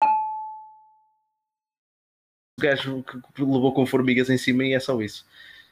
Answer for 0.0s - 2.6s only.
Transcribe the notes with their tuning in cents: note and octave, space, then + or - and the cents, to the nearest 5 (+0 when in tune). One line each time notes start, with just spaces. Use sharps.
A5 -25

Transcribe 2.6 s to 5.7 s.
gajo que levou com formigas em cima e é só isso.